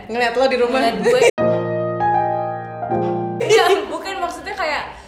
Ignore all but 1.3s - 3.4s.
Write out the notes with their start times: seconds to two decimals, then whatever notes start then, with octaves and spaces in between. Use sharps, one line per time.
1.38 A#2 F3 A#3 D#5
2.00 G#5
2.14 G5
2.82 F5
2.89 A#2 F3 G#3 G5